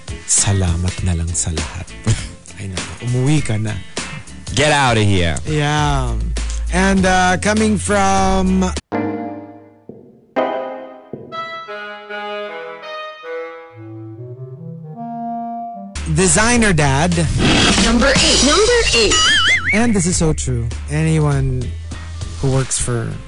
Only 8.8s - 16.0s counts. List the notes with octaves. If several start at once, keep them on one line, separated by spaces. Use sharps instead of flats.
G#2 A#3 D4
C4 E4 G4 G#4 D#5 F#5
E5
G#3
G#3
E3
D#5
E3
A2
B2
C3
E3
D#3
A#3
G3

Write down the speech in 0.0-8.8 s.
salamat na lang sa lahat. Ay naku, umuwi ka na. Get out of here. Yeah. And uh, coming from